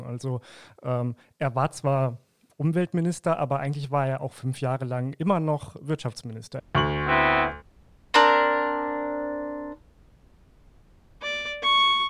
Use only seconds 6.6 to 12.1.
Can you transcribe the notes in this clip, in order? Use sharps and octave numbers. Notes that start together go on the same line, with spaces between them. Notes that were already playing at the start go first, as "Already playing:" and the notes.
D2 C#6 F#7
B3 C4 E4
C4 D4 A#4
D5
C#6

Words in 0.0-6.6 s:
Also ähm, er war zwar Umweltminister, aber eigentlich war er auch fünf Jahre lang immer noch Wirtschaftsminister.